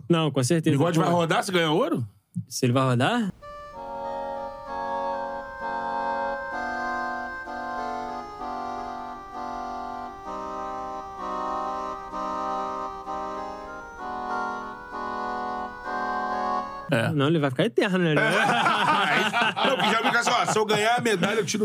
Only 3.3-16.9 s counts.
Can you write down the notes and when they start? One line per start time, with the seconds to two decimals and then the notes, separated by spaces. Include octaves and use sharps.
3.42 D5
3.72 F#3 A#3 C#4
4.04 D#5
4.36 D5
4.66 F#3 A#3 C#4 C#5
5.12 C5
5.59 F#3 A#3 C#4
6.52 B3 D4 F4
7.46 B3 D4 F4 C5
7.77 A4
8.07 G#4
8.39 B3 D4 F4 G4
8.77 G#4
8.86 G4
9.33 B3 D4 F4
10.25 G3 C4 D#4
11.18 G3 C4 D#4 F#4
11.65 G4
12.12 G3 C4 D#4 G4
12.58 G4
13.06 G3 C4 D#4 G4
13.36 G#4
13.67 A#4
13.98 G#3 B3 D4 F#4 B4
14.29 A#4
14.60 B4
14.92 G#3 B3 D4 F#4
15.84 G#3 B3 D4 F#4 C5
16.31 C#5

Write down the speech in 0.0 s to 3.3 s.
Não, com certeza. Bigode Pô, vai rodar se ganhar ouro? Se ele vai rodar?